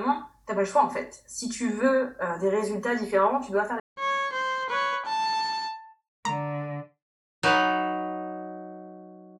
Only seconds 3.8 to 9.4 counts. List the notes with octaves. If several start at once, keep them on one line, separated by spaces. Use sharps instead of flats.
C#5
C5
B4 C#5
A5
D3 A#5
F#3 D#4 B4